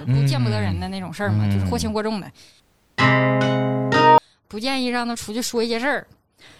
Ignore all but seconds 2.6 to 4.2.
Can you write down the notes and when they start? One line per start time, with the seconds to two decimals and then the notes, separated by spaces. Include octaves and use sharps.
2.98 C3 G#3 B5
3.41 F#5
3.92 D#4 A#4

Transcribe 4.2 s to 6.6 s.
不建议让他出去说一些事儿。